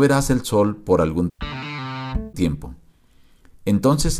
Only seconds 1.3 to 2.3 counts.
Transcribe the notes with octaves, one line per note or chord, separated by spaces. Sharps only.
D3 A#3
C3
D3
C3
A3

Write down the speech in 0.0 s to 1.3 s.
verás el sol por algún